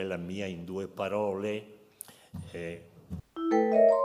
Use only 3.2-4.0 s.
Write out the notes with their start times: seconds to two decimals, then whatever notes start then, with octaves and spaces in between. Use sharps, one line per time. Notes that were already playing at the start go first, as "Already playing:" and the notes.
3.36 E4
3.51 A3 A4 B4 G5
3.72 A#4 C#5 D#5 E5
3.89 C#5 A#5 C6